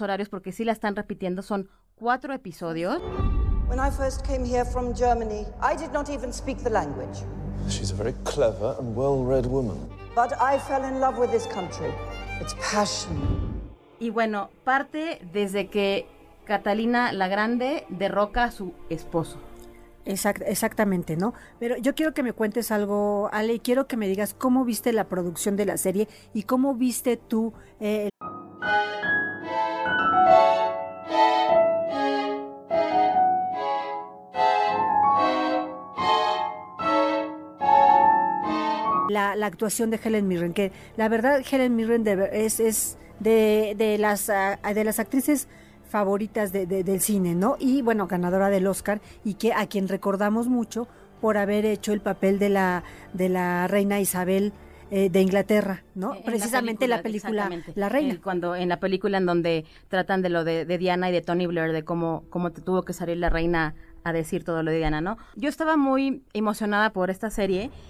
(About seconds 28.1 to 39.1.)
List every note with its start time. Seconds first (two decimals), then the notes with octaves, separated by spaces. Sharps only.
28.21 D#6
28.62 G#4 D#5 G#5 F#6
29.03 G#6
29.44 E4 A4 C5
29.85 F#6
29.99 E6
30.13 F#5
30.26 F#4 A4 C#5 E5 F#5 A5
31.08 E4 A4 D#5 F#5 A5
31.49 E5
31.89 C#4 G#4 D#5 G#5
32.70 D#4 G#4 D#5 E5
32.91 F#5
33.12 F#5
33.53 E4 G#4 C#5
34.34 G#4 C5 E5 F#5 A5
34.68 C6
34.75 A5
34.88 G#5
35.03 C#6
35.16 C4 D#4 F#4 C5 E5
35.98 F#4 A4 D#5 G#5 C6
36.79 D#4 A4 C#5 E5 E6
37.61 F#4 A4 C#5 G#5
37.68 A5
37.75 G#5
37.89 A5
38.03 A5
38.43 A3 D#4 A4 D#5 A5 C6
38.84 C#6
38.92 D#6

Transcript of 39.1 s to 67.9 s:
la, la actuación de Helen Mirren, que la verdad Helen Mirren de es de, de, las, ah, de las actrices favoritas de- de- del cine, ¿no? Y bueno, ganadora del Oscar y que a quien recordamos mucho por haber hecho el papel de la, de la reina Isabel eh, de Inglaterra, ¿no? En la Precisamente la película, exactamente. La Reina. Eh, cuando en la película en donde tratan de lo de, de Diana y de Tony Blair, de cómo, cómo te tuvo que salir la reina a decir todo lo de Diana, ¿no? Yo estaba muy emocionada por esta serie,